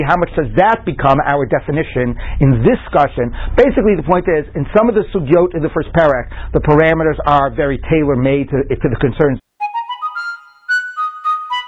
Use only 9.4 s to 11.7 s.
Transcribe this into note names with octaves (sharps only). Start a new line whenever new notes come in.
G#5
A#5
B5
D#6
F6
F#6
D#6
D#6
B5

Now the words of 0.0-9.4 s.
how much does that become our definition in this discussion. Basically, the point is, in some of the sugyot in the first parak, the parameters are very tailor-made to, to the concerns